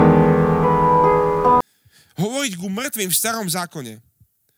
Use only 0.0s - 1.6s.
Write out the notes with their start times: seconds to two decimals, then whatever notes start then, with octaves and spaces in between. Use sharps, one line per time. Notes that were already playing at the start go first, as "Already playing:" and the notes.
Already playing: E2 D#3 G#3 B3 A4
0.63 B4
1.04 G#4
1.45 B3